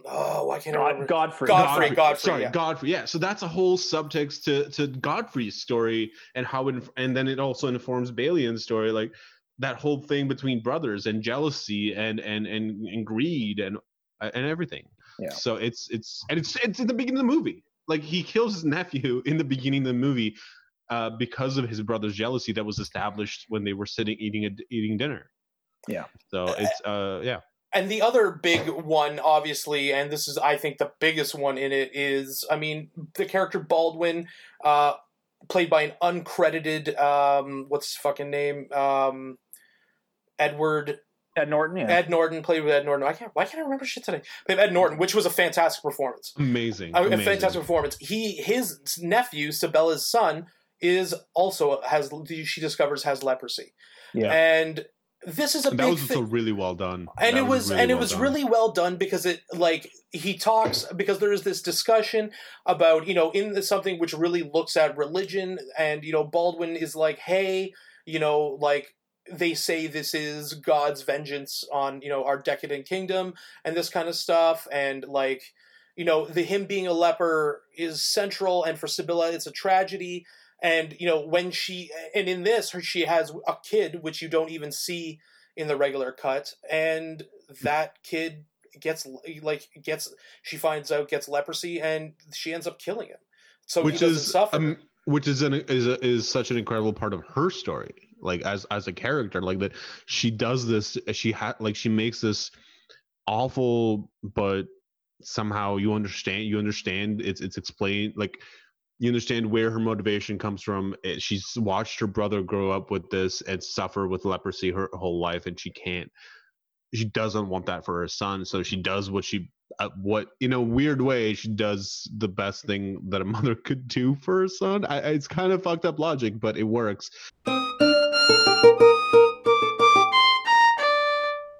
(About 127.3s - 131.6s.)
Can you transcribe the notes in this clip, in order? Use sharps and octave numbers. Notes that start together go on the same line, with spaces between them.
C4 D#6
D4 F6
F6
A4
G4
A#4
A#4 D#6
A#4
A#4 D6
A4
A#4 D6
G4
C6
A#5
D5